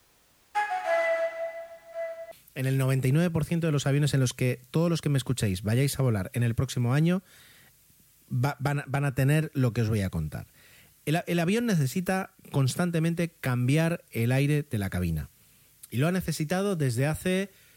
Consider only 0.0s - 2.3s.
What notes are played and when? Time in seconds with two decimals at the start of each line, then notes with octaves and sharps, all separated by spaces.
0.55 G#5
0.70 F#5
0.86 E5
1.94 E5